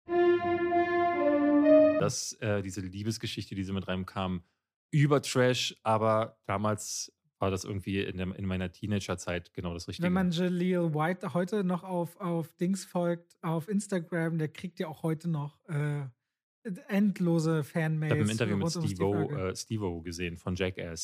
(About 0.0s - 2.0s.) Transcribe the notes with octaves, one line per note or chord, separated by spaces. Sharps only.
F4
F4
D4
D#5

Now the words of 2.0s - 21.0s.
das, äh, diese Liebesgeschichte, die so mit reinkam, über Trash, aber damals war das irgendwie in, der, in meiner Teenagerzeit genau das Richtige. Wenn man Jaleel White heute noch auf, auf Dings folgt, auf Instagram, der kriegt ja auch heute noch äh, endlose ich habe Fanmails. im Interview mit um Steve-O Urkel. äh, Steve gesehen von Jackass.